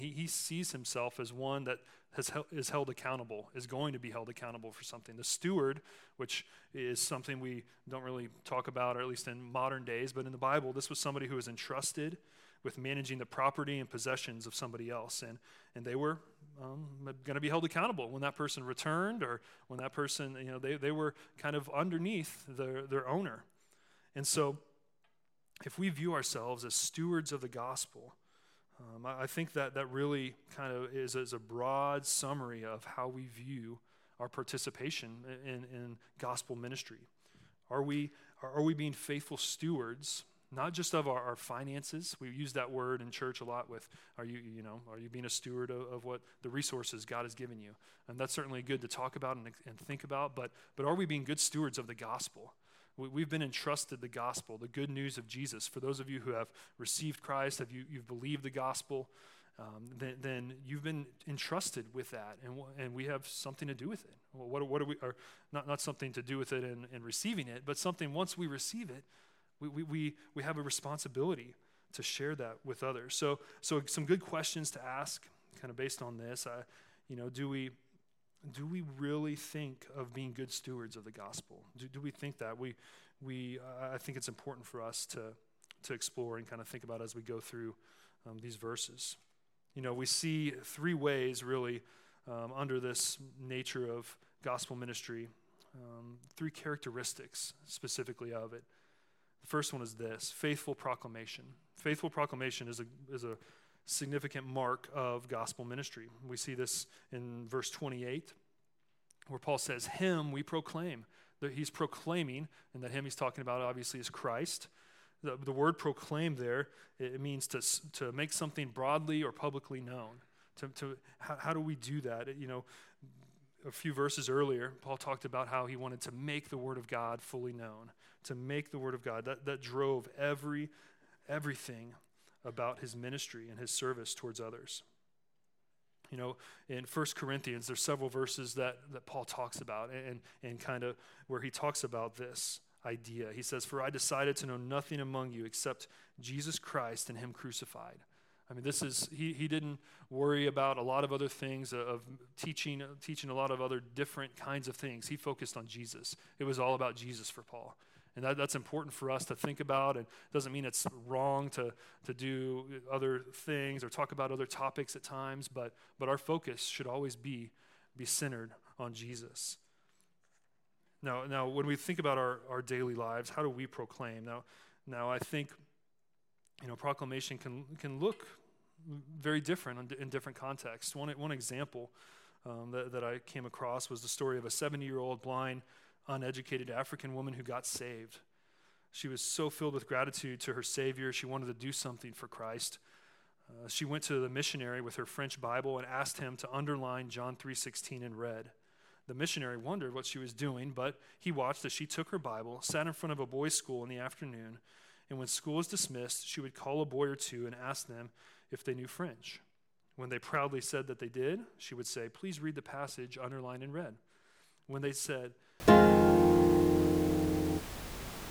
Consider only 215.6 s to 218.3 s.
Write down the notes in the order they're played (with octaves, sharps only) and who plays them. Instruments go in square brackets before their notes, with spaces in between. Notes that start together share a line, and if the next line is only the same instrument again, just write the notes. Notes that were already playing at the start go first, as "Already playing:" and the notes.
[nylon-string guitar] F2 D#3 G#3 F4